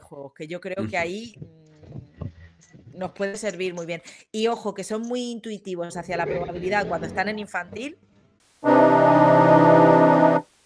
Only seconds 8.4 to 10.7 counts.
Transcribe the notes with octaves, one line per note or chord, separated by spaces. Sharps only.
C3 E3 D4 D#4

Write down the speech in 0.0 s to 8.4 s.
juegos, que yo creo que ahí mm, nos puede servir muy bien. Y ojo, que son muy intuitivos hacia la probabilidad cuando están en infantil,